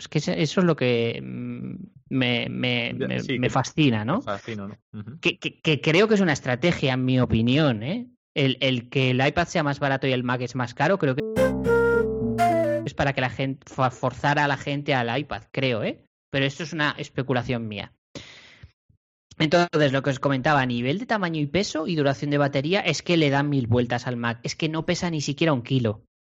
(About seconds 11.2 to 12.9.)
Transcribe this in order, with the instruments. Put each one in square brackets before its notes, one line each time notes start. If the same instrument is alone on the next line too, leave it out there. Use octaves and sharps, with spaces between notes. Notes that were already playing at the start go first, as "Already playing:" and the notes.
Already playing: [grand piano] A3
[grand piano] C2 [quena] C5
[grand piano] C2 [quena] A#4
[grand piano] A3
A#2
[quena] F5
[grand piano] E4 [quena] E5
[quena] D5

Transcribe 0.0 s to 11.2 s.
Es que eso es lo que mm, me, me, me, fascina, ¿no? que, que, creo que es una estrategia, en mi opinión, ¿eh? el, que el iPad sea más barato y el Mac es más caro, creo que